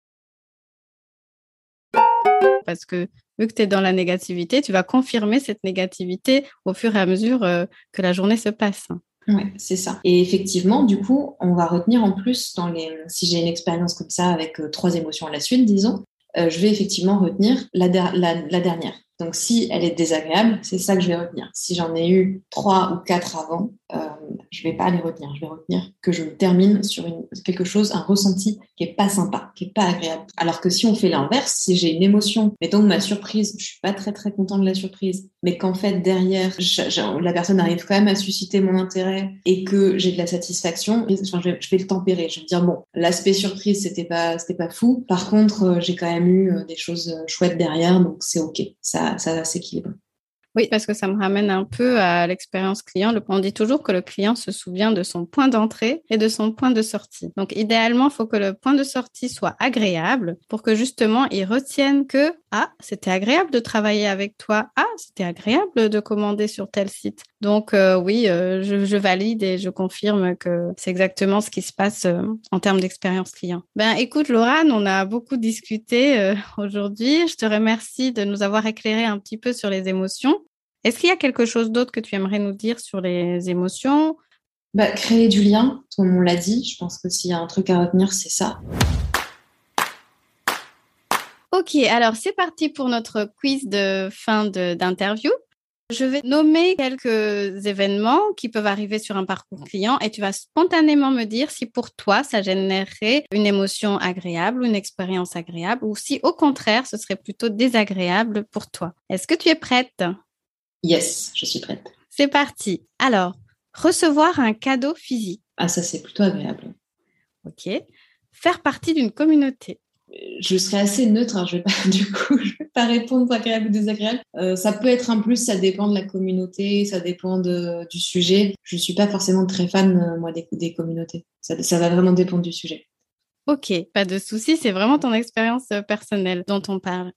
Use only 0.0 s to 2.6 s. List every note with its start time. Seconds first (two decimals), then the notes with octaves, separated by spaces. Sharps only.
1.94 A#4 C5 A5 A#5
2.25 G#4 F#5
2.41 G4 C5